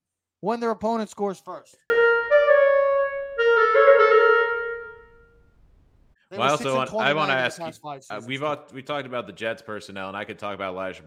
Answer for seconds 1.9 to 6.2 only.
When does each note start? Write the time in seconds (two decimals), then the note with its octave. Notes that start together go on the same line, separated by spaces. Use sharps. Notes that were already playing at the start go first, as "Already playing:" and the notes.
Already playing: A#4
2.31 D5
2.49 C#5
3.39 A#4
3.57 A4
3.75 C#5
3.87 A#4
3.99 A4
4.11 A#4